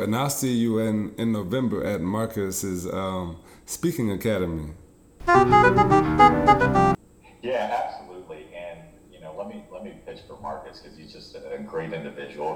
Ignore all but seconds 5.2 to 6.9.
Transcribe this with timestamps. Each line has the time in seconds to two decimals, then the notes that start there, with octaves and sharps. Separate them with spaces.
5.28 F4
5.34 B2 G4
5.49 B1 G#4
5.62 G3 B4
5.76 B1 G#4
5.90 D#3 G4
6.05 D#2
6.19 B3 G#4
6.32 D4
6.46 C3 G#4
6.60 C2 B4
6.74 F3 G4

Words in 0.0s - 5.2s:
And I'll see you in, in November at Marcus's um, Speaking Academy.